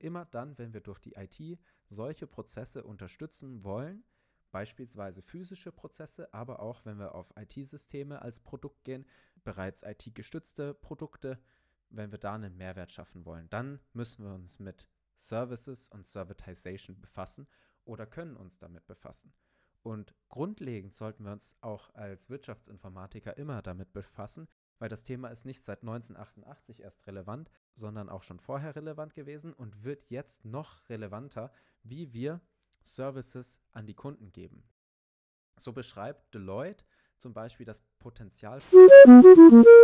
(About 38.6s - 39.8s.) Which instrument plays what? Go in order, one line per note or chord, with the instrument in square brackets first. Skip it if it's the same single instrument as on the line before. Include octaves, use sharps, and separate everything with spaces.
[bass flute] F#4
C#5
B3
F#4
E4
A#3
A#4